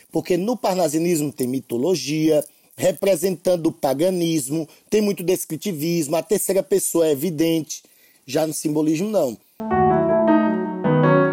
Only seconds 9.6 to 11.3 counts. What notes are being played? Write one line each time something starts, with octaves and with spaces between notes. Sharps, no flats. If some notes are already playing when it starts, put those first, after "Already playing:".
Already playing: A3
D#2 F#4
F#3 E4
A3 E4
A3 D#4
F#3
F#3
D#3 B3
F#3 C#4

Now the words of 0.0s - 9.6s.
Porque no parnasianismo tem mitologia, representando o paganismo, tem muito descritivismo, a terceira pessoa é evidente. Já no simbolismo, não.